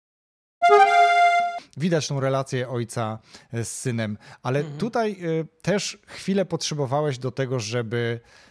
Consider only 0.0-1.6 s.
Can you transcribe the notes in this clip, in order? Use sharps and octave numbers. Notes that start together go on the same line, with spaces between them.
F5
G#4
G5
F5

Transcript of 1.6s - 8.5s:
widać tą relację ojca z synem, ale mhm. tutaj też chwilę potrzebowałeś do tego, żeby